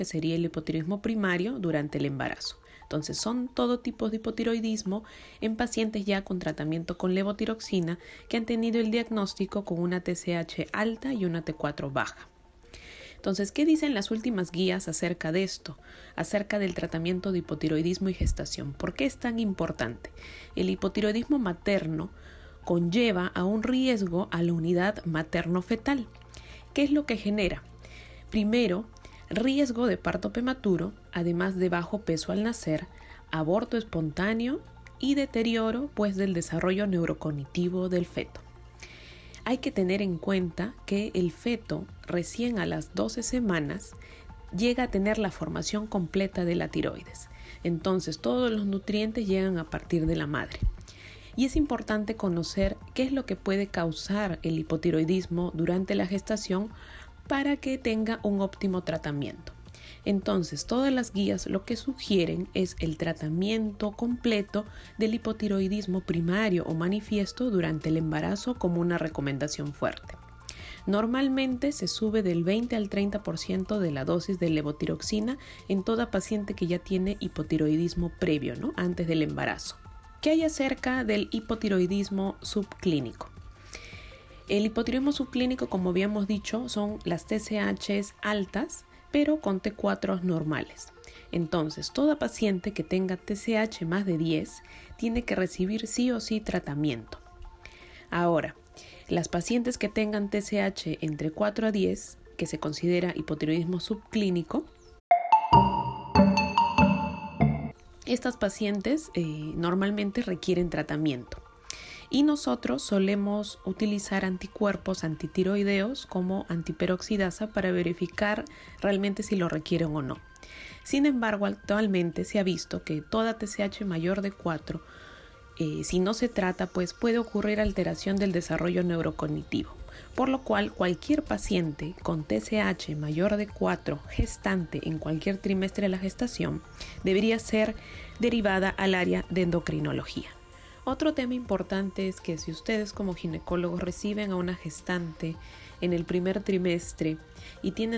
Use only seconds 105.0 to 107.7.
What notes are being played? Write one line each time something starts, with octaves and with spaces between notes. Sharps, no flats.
F5
A5
C2 C3 G3 A#5
E2 E3 G3 A5
A5
A#5
E2 E3 G3 A5
D2 D3 A3 F5